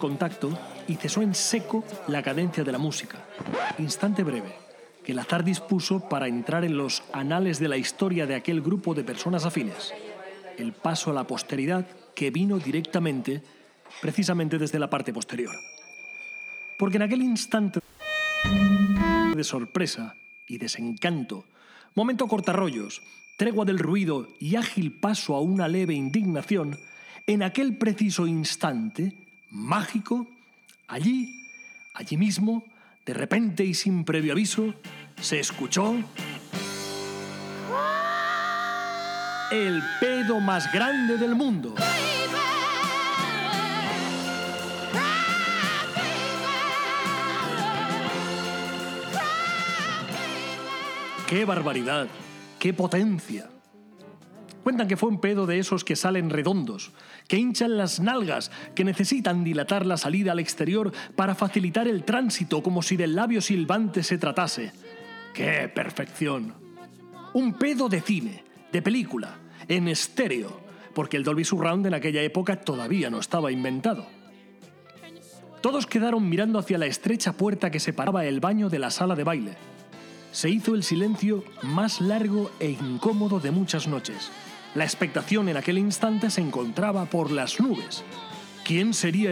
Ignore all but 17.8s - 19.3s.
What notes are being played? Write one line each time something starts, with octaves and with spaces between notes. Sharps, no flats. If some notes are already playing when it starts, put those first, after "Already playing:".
D#5
G3 G#3
F#3 A3 E4